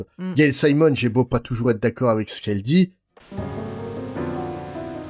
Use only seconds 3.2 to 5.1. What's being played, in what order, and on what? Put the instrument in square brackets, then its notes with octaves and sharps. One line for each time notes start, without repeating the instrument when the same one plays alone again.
[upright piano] G3
[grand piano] G#1 F#2 C#3 [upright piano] G#3
[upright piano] A3
A#3
C4
[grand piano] F2 D3 F#3 B3 D4 [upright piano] F4
[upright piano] F#4
F4
E4
D#4